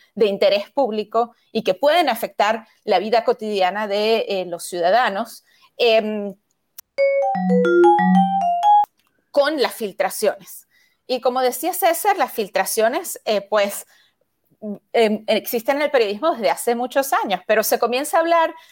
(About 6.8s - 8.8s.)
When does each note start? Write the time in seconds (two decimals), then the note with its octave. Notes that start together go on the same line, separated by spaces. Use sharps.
6.98 C#5
7.22 G5
7.35 F#3
7.50 B4
7.65 F4
7.84 G#5
7.99 F#3
8.15 G5
8.41 F5
8.63 G#5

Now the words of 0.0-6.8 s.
de interés público y que pueden afectar la vida cotidiana de los ciudadanos em,